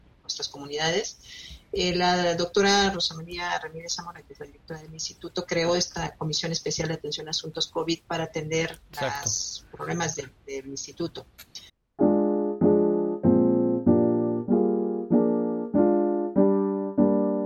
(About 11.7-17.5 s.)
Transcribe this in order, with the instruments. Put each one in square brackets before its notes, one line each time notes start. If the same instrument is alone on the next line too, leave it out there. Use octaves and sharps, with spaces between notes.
[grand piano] G#3 D4 F4 G#4
F3 G#3 D4 G#4
A#2 F3 G#3 C4
A#2 F3 A#3 D4 G4
G3 A#3 F4 G#4
F3 A#3 D4 F4 G#4
G#3 D4 F4
G3 D4 G4
G3 A#3 D4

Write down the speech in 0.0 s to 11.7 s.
nuestras comunidades. Eh, la doctora Rosa María Ramírez Zamora, que es la directora del instituto, creó esta Comisión Especial de Atención a Asuntos COVID para atender los problemas del instituto.